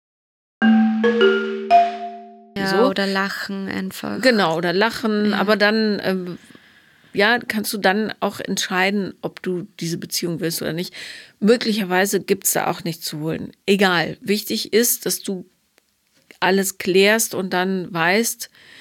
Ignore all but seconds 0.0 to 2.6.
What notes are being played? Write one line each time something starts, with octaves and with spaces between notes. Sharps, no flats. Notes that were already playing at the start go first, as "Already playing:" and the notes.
A3
A#4
G4
F5